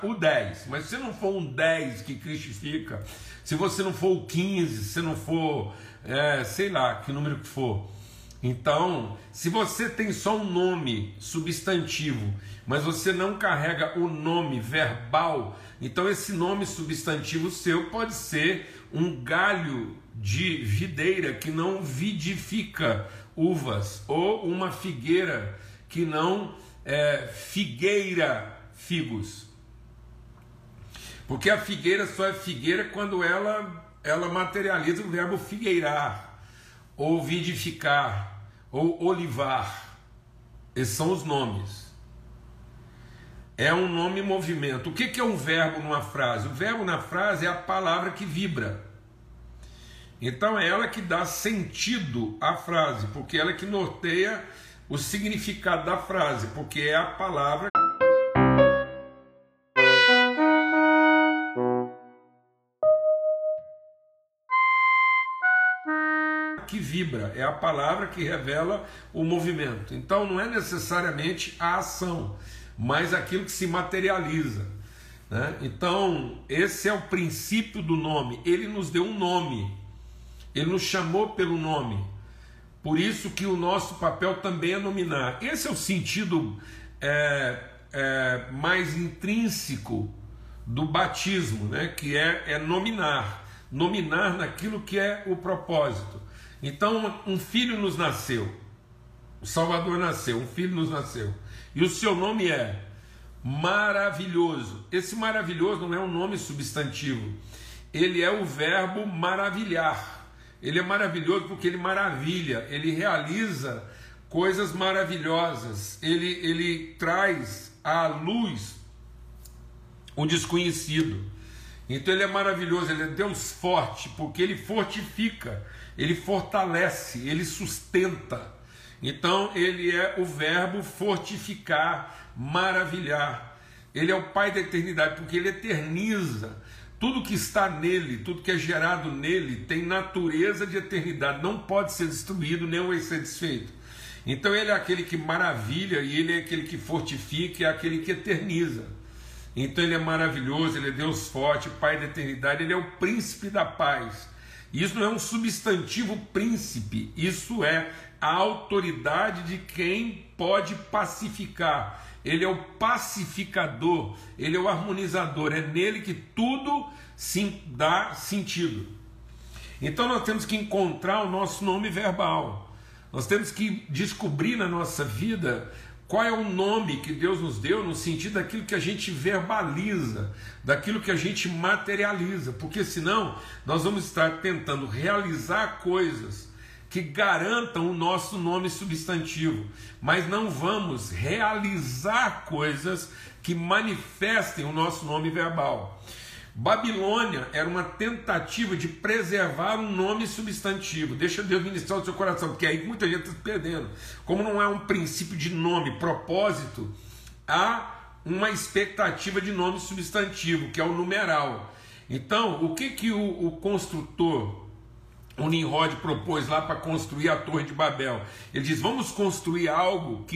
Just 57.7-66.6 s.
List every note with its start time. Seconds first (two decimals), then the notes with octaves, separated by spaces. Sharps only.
57.75 E6
58.01 C5
58.35 C2
58.58 C#5
59.77 C3 B4
60.08 B3
60.38 D#4 F#5
60.73 D#4
61.56 B2
62.83 D#5
64.52 C6
65.43 F#5
65.87 D#4